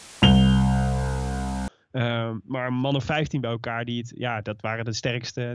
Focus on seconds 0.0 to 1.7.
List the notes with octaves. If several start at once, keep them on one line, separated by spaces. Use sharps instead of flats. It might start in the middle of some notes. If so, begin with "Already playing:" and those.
C2 F7 G7